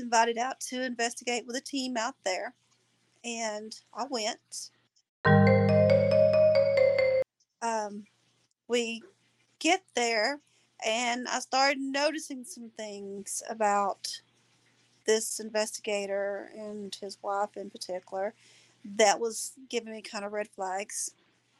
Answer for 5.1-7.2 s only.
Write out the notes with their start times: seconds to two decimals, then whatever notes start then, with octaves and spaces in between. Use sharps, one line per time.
5.25 G#2 D#3 G3 A#4
5.47 C5
5.69 D#5
5.90 C#5
6.11 D#5
6.33 D#5
6.55 C#5
6.77 C5
6.98 C5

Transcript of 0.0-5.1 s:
invited out to investigate with a team out there, and I went.